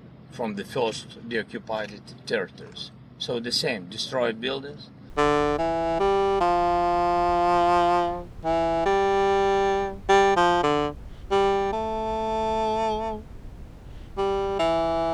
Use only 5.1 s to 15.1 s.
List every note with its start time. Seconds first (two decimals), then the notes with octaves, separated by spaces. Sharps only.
5.17 D3
5.58 E3
6.00 G3
6.41 F3
8.45 E3
8.86 G3
10.09 G3
10.36 F3
10.63 D3
11.31 G3
11.72 A3
14.18 G3
14.59 E3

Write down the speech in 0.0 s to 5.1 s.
from the first deoccupied territories. So the same, destroyed buildings,